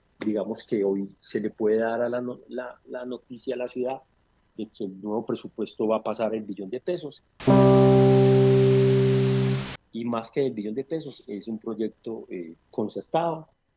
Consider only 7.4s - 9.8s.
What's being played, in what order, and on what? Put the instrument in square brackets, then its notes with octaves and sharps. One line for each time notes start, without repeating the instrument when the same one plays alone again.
[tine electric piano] C3 G3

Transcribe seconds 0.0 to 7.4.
Digamos que hoy se le puede dar a la, la, la noticia a la ciudad de que el nuevo presupuesto va a pasar el billón de pesos